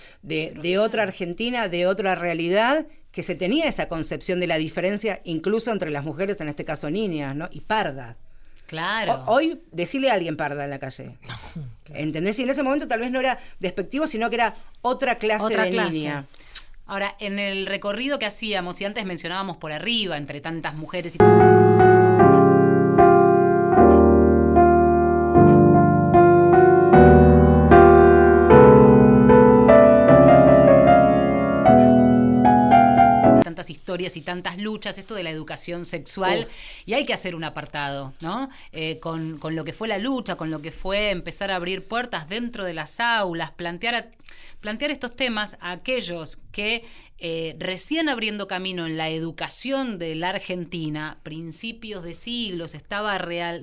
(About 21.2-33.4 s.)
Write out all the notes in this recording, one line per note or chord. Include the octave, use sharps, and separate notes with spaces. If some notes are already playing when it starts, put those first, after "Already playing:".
Already playing: A2 F3 G#3 F#4 G#4
F#4
F#4
C#3 F3 G#3 F4 G4
F4 G4
F#4
D#2 D#3 G3 A#3 C#4 F4 G4
F4
G2 D3 F3 A3 F4
F4
F4
F#4
D#2 D#3 G3 B3 F#4
F4 G4
C#2 B2 G#3 B3 A4 B4
A4 B4
D5 E5
C#2 C3 F3 G#3 C#4 D5 E5
D#5 F5
D5 E5
C#5 D#5
D#5 F5
E2 B2 G#3 B3 E5 F#5
F#5 G#5
F5 G5
F5 G5
B2 G#3 C#4 E4 E5 F#5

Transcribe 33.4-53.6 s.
tantas historias y tantas luchas, esto de la educación sexual, y hay que hacer un apartado, ¿no? Eh, con, con, lo que fue la lucha, con lo que fue empezar a abrir puertas dentro de las aulas, plantear, plantear estos temas a aquellos que eh, recién abriendo camino en la educación de la Argentina, principios de siglos, estaba real,